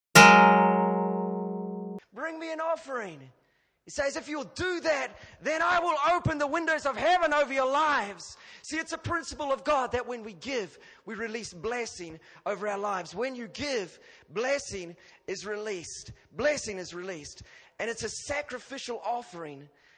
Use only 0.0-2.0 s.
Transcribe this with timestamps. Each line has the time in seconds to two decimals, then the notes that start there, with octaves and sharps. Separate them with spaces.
0.15 F#3 G#3 A#4